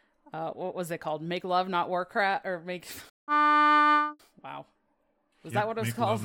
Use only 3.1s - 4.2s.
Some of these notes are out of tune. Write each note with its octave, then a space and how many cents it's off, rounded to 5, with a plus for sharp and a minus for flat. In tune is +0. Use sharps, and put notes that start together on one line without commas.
D4 +30